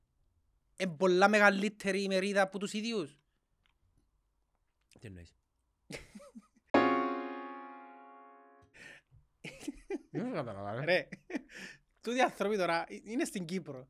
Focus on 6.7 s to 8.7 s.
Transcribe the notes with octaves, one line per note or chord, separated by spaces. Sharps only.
C4 C#4 F4 F#4 G#4 C#5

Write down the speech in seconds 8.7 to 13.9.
Δεν κατάλαβα, ρε. Ρε, τούτοι οι άνθρωποι τώρα είναι στην Κύπρο.